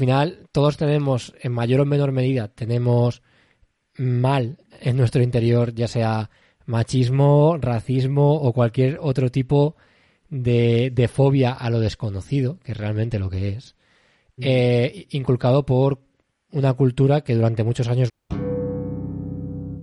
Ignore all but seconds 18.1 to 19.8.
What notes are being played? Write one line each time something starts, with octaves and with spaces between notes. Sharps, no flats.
C2 G2 C#3 E3 B3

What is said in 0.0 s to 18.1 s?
final todos tenemos, en mayor o menor medida, tenemos mal en nuestro interior, ya sea machismo, racismo o cualquier otro tipo de, de fobia a lo desconocido, que es realmente lo que es, mm. eh, inculcado por una cultura que durante muchos años